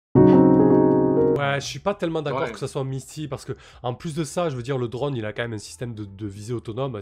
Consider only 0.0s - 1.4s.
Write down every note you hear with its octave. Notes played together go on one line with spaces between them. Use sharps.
C#3 F#3 D#4 F#4
C4 D#4
G#4
D#4 F#4
A#4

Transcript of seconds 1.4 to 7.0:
Ouais, je suis pas tellement d'accord Ouais. que ça soit Misty parce que en plus de ça, je veux dire, le drone, il a quand même un système de, de visée autonome.